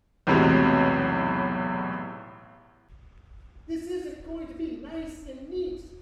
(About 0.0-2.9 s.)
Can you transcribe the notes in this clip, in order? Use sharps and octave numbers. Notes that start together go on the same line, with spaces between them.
B1 E2 A2 C3 F#3 G#3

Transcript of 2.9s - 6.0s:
This isn't going to be nice and neat.